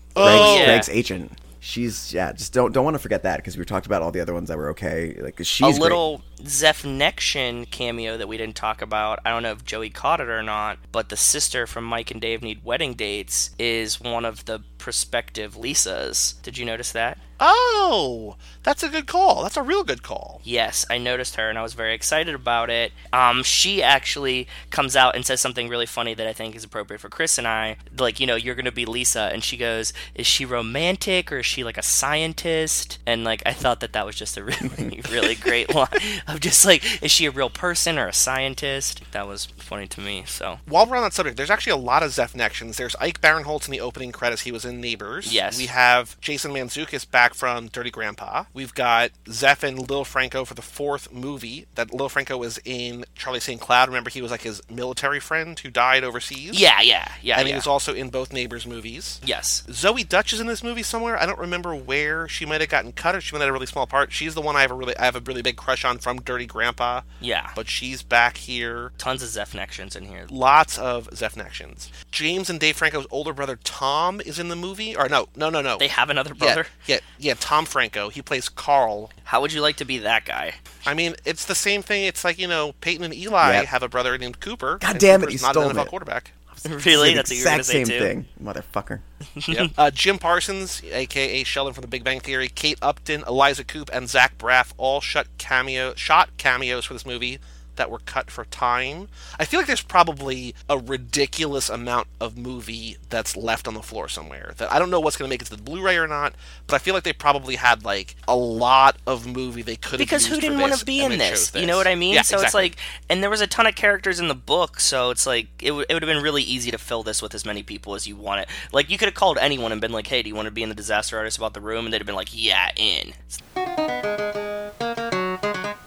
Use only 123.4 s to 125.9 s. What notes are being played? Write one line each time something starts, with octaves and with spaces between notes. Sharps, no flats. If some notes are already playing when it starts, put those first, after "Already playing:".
F#4
F4
D#4
B3
G#3
G#3
G#3
A#3
A#3
F#3
G#3
F#3
G#3